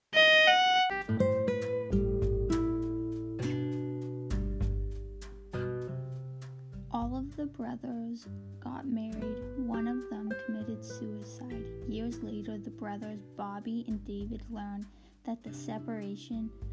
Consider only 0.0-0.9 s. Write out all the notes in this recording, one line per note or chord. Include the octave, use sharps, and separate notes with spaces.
D#5
F#5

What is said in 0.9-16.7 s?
Brothers got married. One of them committed suicide. Years later, the brothers Bobby and David learned that the separation